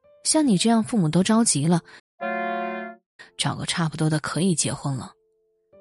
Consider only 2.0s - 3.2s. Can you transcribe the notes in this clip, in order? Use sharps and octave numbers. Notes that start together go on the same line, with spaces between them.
F#3 A3 F4 F5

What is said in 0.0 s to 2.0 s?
像你这样，父母都着急了，